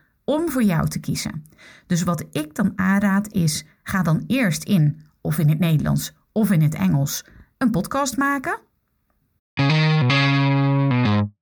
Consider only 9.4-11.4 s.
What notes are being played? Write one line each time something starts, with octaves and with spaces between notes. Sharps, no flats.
C#3
D#3
B2
C#3
B2
G#2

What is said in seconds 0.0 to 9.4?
om voor jou te kiezen. Dus wat ik dan aanraad is: ga dan eerst in, of in het Nederlands of in het Engels, een podcast maken.